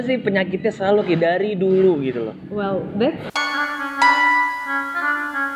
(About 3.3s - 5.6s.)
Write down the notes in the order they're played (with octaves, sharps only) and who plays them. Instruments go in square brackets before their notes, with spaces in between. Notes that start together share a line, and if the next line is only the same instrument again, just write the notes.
[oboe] D4 [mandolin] C#6
[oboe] C#4
D4
C#4
C#4
[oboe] D4 [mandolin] B5
[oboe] C#4
F4
D4
C#4